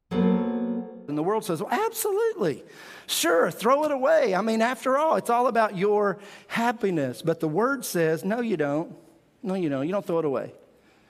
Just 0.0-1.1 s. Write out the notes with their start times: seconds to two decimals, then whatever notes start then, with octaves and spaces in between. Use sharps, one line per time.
0.11 F#3 A#3 B3 A4 C5 F#5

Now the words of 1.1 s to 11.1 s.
And the world says, well, absolutely. Sure, throw it away. I mean, after all, it's all about your happiness. But the word says, no, you don't. No, you don't. You don't throw it away.